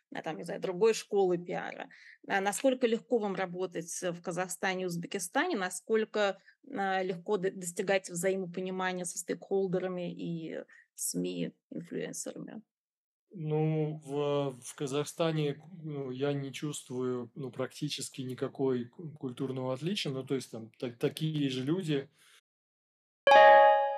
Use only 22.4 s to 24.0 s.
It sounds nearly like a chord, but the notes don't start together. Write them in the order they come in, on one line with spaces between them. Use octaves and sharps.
C#5 G#5 D#5